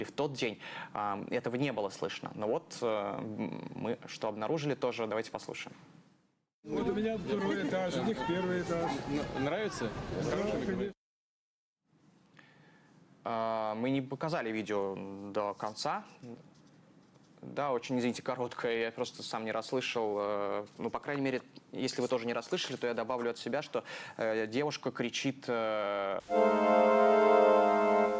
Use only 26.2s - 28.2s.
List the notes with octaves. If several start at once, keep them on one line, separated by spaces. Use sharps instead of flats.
G#3 A3 D#4 A4 C5 F5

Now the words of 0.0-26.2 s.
в тот день. Э, этого не было слышно. Но вот э, мы что обнаружили тоже, давайте послушаем. Вот у меня второй этаж, у них первый этаж. Нравится? А, мы не показали видео до конца. Да, очень, извините, короткое, я просто сам не расслышал. Э, ну, по крайней мере, если вы тоже не расслышали, то я добавлю от себя, что э, девушка кричит, э,